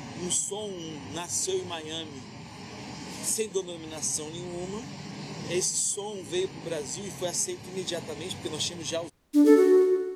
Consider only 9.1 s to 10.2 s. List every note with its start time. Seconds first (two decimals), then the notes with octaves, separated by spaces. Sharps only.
9.34 D4
9.45 A4
9.57 F#4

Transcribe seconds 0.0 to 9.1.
um som nasceu em Miami sem denominação nenhuma. Esse som veio para o Brasil e foi aceito imediatamente, porque nós tínhamos já o